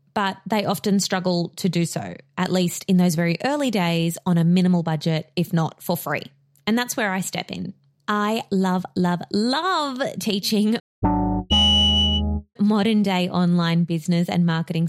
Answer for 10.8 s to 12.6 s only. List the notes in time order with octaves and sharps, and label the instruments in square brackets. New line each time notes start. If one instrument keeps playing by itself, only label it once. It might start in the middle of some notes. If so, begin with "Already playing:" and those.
[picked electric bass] G#1 F#3 D4
[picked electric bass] D#2 G#3 [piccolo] F#7